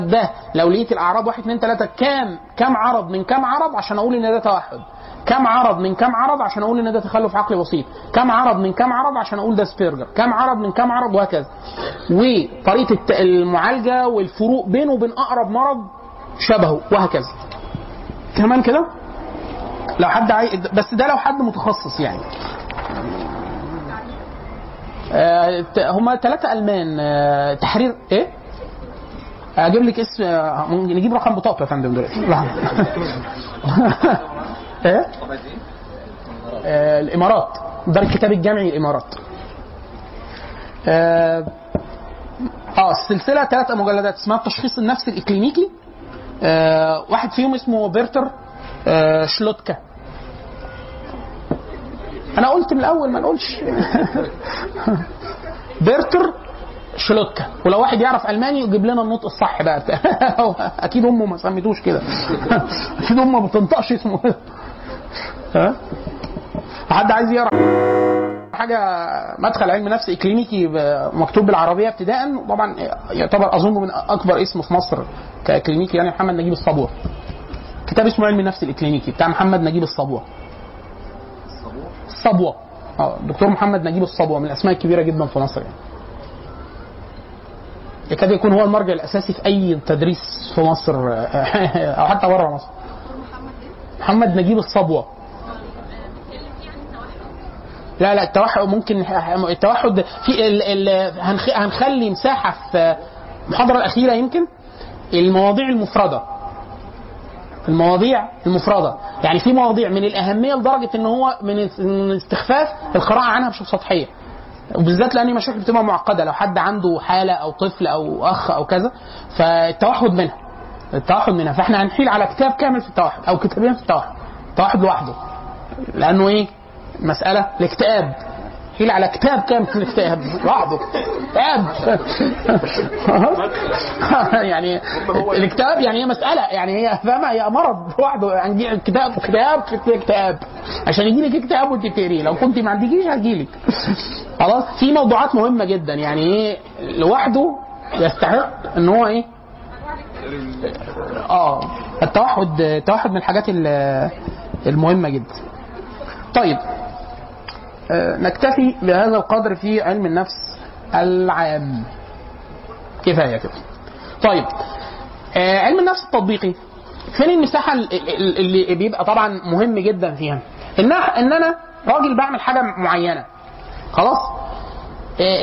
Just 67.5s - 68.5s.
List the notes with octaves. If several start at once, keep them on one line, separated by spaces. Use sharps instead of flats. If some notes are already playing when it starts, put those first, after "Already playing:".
G#2 B2 F4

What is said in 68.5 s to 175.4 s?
حاجة؟ مدخل علم نفس كلينيكي ب- مكتوب بالعربية ابتداء. طبعا يعتبر أظن من أكبر اسم في مصر ككلينيكي يعني محمد نجيب الصبوع كتاب اسمه علم النفس الكلينيكي بتاع محمد نجيب الصبوع الصبوة؟ آه الدكتور محمد نجيب الصبوة من الأسماء الكبيرة جدا في مصر يعني. يكاد يكون هو المرجع الأساسي في أي تدريس في مصر أو حتى بره مصر. محمد نجيب الصبوة. لا لا التوحد ممكن التوحد في ال ال هنخ- هنخلي مساحة في المحاضرة الأخيرة يمكن؟ المواضيع المفردة. المواضيع المفردة. يعني في مواضيع من الأهمية لدرجة إن هو من استخفاف القراءة عنها بشكل سطحية. وبالذات لأن المشاكل بتبقى معقدة. لو حد عنده حالة أو طفل أو أخ أو كذا فالتوحد منها. التوحد منها. فإحنا هنحيل على كتاب كامل في التوحد أو كتابين في التوحد. التوحد لوحده. لأنه إيه؟ مسألة الاكتئاب حيل على كتاب كامل في الاكتئاب لوحده اكتئاب يعني الاكتئاب يعني هي مسألة. يعني هي فاهمة هي مرض. لوحده يعني كتاب. اكتئاب في اكتئاب عشان يجي لك اكتئاب وانت بتقريه لو كنت ما عندكيش هيجي لك. خلاص؟ في موضوعات مهمة جدا. يعني إيه لوحده يستحق إن هو إيه؟ آه. التوحد. التوحد من الحاجات ال- المهمة جدا. طيب. نكتفي بهذا القدر في علم النفس العام. كفاية كده. طيب آه، علم النفس التطبيقي فين المساحة ال- ال- اللي بيبقى طبعا مهم جدا فيها؟ إن إن أنا راجل بعمل حاجة معينة. خلاص؟ آه،